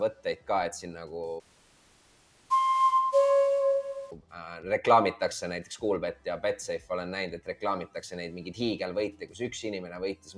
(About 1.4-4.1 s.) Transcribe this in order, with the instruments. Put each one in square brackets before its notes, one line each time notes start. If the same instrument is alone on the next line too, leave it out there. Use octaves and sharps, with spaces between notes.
[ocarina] C6
C#5